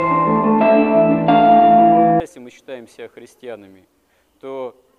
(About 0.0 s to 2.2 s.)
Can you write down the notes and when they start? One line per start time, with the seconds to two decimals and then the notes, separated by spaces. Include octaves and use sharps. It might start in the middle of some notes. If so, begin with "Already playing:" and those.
Already playing: E3 C5
0.11 D4
0.27 A3
0.44 A3
0.61 D4 E5
0.78 D4
0.94 E3
1.11 D4
1.28 A3 F5
1.45 A2
1.62 E3
1.79 E3
1.95 E3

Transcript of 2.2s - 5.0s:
если мы считаем себя христианами, то